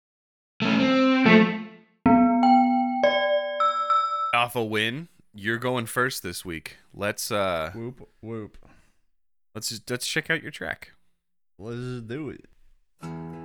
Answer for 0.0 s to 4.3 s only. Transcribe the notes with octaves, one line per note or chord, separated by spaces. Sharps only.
A3 C#4
C4
F3 A3
B3
G5
D5
E6
E6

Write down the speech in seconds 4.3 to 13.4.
off a win. You're going first this week. Let's uh Whoop whoop. Let's just, let's check out your track. Let's do it.